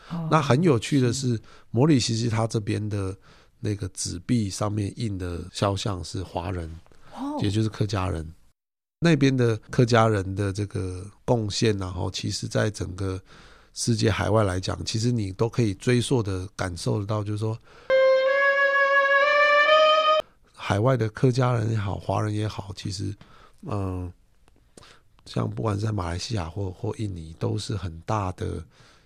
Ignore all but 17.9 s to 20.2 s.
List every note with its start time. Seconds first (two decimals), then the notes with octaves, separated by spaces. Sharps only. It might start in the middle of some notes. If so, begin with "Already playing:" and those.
Already playing: C5
18.29 C#5
19.21 D5
19.68 D#5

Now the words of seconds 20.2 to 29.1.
海外的客家人也好，华人也好，其实嗯。呃像不管是在马来西亚或或印尼，都是很大的